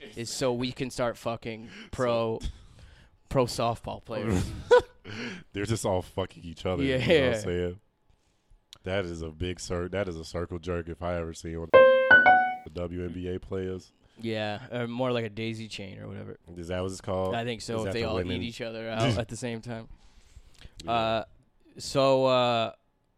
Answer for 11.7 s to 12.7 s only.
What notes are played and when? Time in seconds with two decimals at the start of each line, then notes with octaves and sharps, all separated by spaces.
11.74 C5
12.11 F#6
12.26 F#5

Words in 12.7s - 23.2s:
of the WNBA players. yeah, or more like a daisy chain or whatever. Is that what it's called? I think Is so. If they the all women- eat each other out at the same time. Yeah. Uh, so uh,